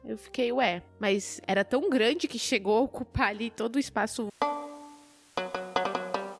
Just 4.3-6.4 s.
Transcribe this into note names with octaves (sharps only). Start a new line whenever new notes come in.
D4
F#3
F#3
F#3
G3
F#3
G3